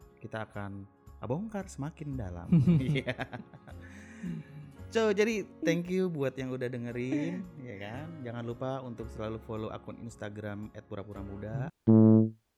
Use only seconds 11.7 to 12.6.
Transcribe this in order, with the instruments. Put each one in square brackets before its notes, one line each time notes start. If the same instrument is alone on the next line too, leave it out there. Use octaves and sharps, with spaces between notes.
[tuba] A2